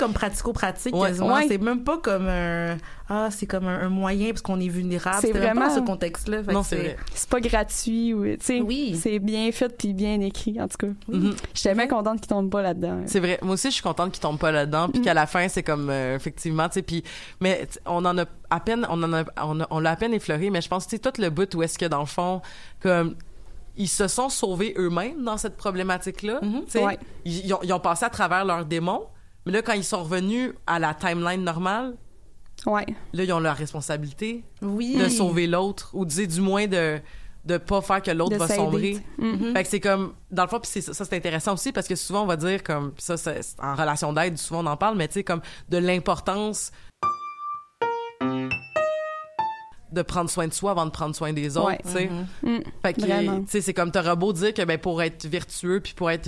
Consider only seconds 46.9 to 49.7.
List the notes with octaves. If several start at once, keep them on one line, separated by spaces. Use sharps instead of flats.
D6
A#4
C3
E7
D#5
A5